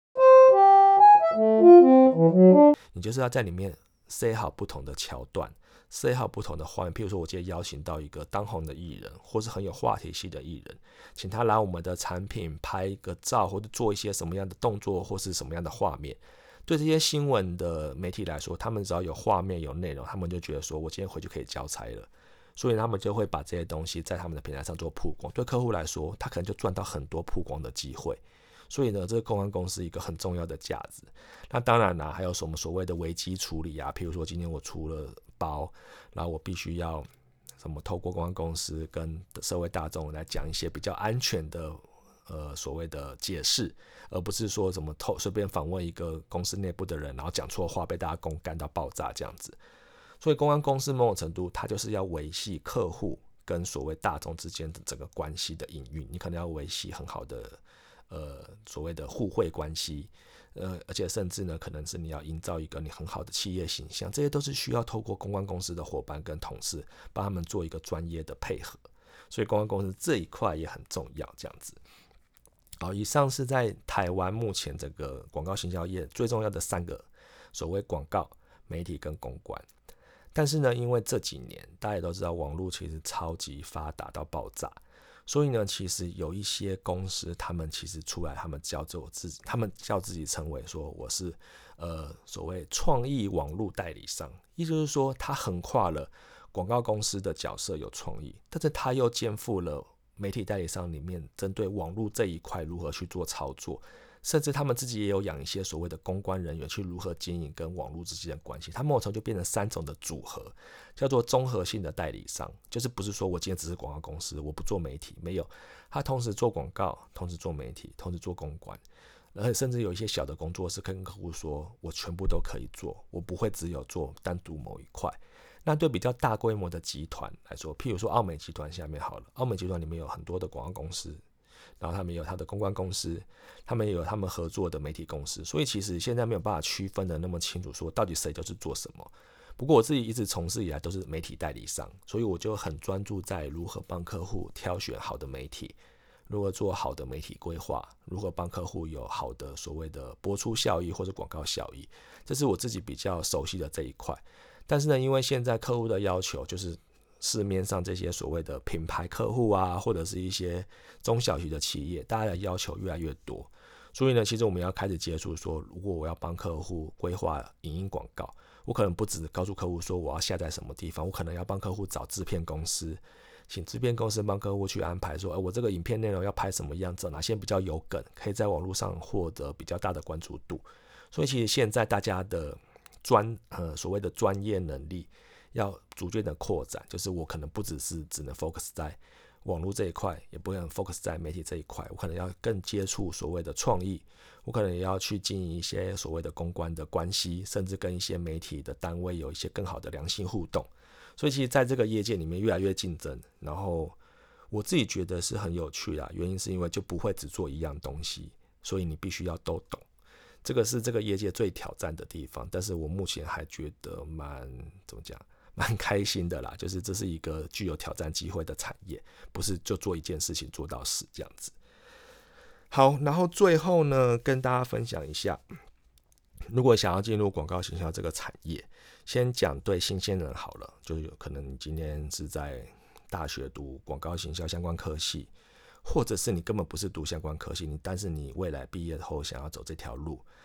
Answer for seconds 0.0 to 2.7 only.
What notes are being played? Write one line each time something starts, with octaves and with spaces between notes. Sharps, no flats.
C5
G4
G#5
E5
A3
F4
C4
E3
F#3
D4